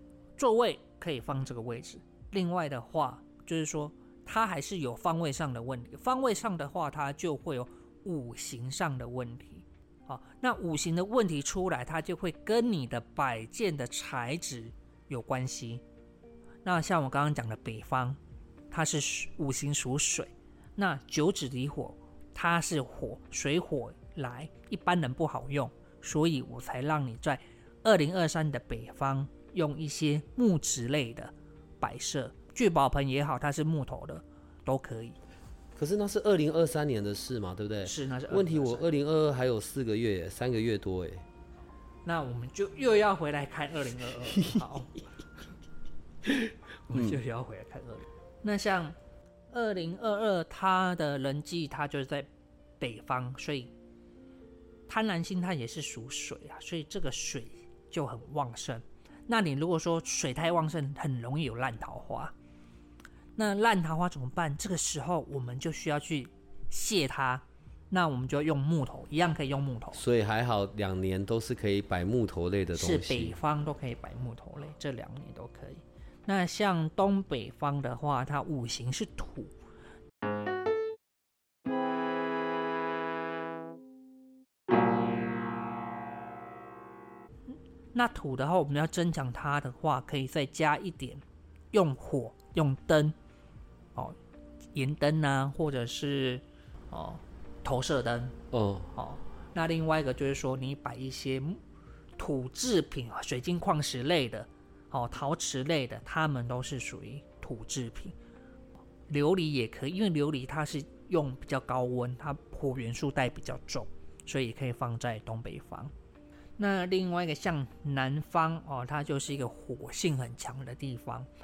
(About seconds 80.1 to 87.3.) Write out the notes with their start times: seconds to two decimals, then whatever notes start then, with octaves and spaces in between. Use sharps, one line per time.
80.22 G#2
80.46 F#4
80.66 A4
81.66 E3 C4 G#4 B5
84.68 C2 A#2 F#3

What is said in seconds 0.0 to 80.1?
座位可以放这个位置。另外的话，就是说它还是有方位上的问题。方位上的话，它就会有五行上的问题。好，那五行的问题出来，它就会跟你的摆件的材质有关系。那像我刚刚讲的北方，它是五行属水，那九子离火，它是火，水火来，一般人不好用，所以我才让你在二零二三的北方用一些木质类的摆设，聚宝盆也好，它是木头的，都可以。可是那是二零二三年的事嘛，对不对？是，那是问题。2023我二零二二还有四个月耶，三个月多哎。那我们就又要回来看二零二二，好，我们就要回来看二零。那像二零二二，它的人际它就是在北方，所以贪婪星它也是属水啊，所以这个水就很旺盛。那你如果说水太旺盛，很容易有烂桃花。那烂桃花怎么办？这个时候我们就需要去卸它。那我们就用木头，一样可以用木头。所以还好，两年都是可以摆木头类的东是北。方都可以摆木头类，这两年都可以。那像东北方的话，它五行是土，